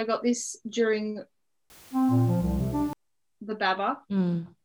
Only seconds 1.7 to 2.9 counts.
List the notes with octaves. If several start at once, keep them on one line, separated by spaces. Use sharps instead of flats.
C4
A#2
F3
C2
C3
D4